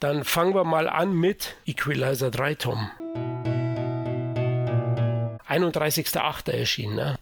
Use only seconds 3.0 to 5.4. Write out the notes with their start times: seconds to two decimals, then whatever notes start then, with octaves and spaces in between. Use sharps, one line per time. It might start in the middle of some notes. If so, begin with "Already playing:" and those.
Already playing: E4
3.15 B2
3.45 B2 E4
3.76 B2
4.06 B2
4.36 B2
4.67 A#2
4.97 A#2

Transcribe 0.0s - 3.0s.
Dann fangen wir mal an mit Equalizer 3, Tom.